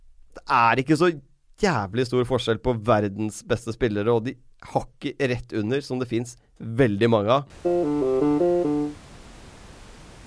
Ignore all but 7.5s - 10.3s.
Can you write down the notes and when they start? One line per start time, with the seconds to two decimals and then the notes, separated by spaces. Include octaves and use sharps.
7.65 F3
7.83 D3
8.02 C3
8.21 D3
8.40 F3
8.64 D3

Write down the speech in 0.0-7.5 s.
det er ikke så jævlig stor forskjell på verdens beste spillere og de hakket rett under, som det fins veldig mange av.